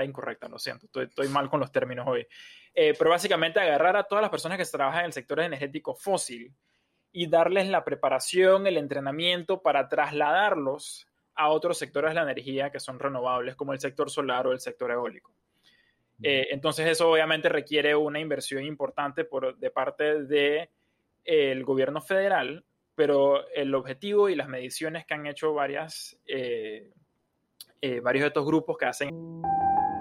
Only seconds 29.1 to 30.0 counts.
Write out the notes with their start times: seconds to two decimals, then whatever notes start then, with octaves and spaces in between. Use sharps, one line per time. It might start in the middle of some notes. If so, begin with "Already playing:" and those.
Already playing: E3
29.44 G5
29.61 G5
29.77 G#5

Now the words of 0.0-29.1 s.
incorrecta, lo siento, estoy, estoy mal con los términos hoy. pero básicamente agarrar a todas las personas que trabajan en el sector energético fósil y darles la preparación, el entrenamiento para trasladarlos a otros sectores de la energía que son renovables, como el sector solar o el sector eólico. Eh, entonces eso obviamente requiere una inversión importante por, de parte del de, eh, gobierno federal, pero el objetivo y las mediciones que han hecho varias, eh, varios de estos grupos que hacen